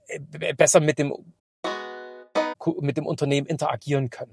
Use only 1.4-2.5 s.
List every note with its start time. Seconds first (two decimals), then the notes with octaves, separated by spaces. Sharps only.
1.64 G#3 B3 F#4
2.35 B3 D#4 B4 D#5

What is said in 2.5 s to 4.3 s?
mit dem Unternehmen interagieren können.